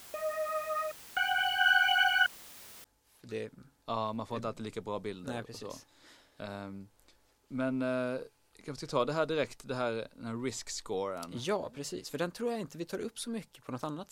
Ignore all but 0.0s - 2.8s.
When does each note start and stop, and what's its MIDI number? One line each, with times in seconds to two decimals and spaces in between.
0.14 0.91 75
1.17 2.26 78
1.17 2.26 79
1.17 2.26 90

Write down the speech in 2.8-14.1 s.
för det, Ja, man får inte alltid lika bra bilder. nej precis. Ehm, men eh, kanske ska ta det här direkt, det här, den här risk-scoren. Ja, precis, för den tror jag inte vi tar upp så mycket på något annat